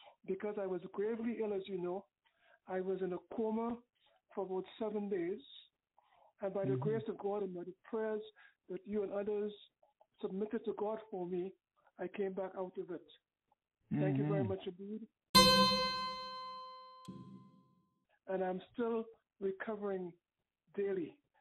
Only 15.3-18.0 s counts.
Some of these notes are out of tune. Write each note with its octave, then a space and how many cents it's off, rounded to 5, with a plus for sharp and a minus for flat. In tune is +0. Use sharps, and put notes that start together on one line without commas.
C5 -25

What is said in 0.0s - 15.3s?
because I was gravely ill, as you know. I was in a coma for about seven days. And by the Mhm. grace of God and by the prayers that you and others submitted to God for me, I came back out of it. Thank you very Mhm. much indeed.